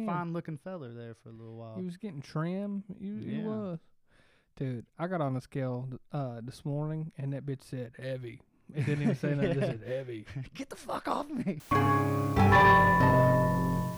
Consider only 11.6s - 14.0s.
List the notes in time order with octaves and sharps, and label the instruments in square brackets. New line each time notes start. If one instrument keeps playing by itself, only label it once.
[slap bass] G#2 C#3 [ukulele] D4 G#4 [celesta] C#6
[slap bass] B1 D3 [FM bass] G2 [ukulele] G4 A4 G#5
[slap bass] F1 G#2 F3 [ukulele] G4 D5 [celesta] B5 C#6 A6
[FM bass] C3 [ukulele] D#5 A5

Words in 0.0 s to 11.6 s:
a fine-looking feller there for a little while. You was getting trim. You you Yeah. was. Dude, I got on the scale uh this morning and that bitch said heavy. It didn't even say nothing. It just said heavy. Get the fuck off me!